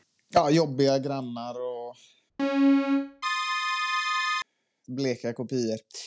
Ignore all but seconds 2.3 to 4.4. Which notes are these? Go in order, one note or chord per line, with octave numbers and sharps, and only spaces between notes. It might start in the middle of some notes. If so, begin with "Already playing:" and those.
C#4
C6 D#6 A6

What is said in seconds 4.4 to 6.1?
bleka kopior.